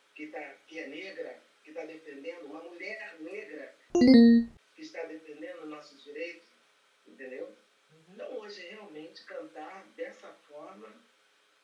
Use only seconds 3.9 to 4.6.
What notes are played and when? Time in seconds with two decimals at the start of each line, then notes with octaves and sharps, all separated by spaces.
3.95 F4
4.01 B3
4.07 C4
4.14 A#3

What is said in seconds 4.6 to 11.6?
que está defendendo nossos direitos, entendeu? Uhum. Então hoje realmente cantar dessa forma